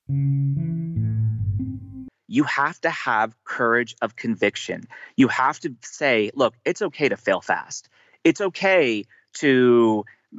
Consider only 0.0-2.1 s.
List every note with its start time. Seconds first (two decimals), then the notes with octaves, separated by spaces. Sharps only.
0.09 C#3
0.57 E3
0.96 A2
1.39 G1
1.59 C4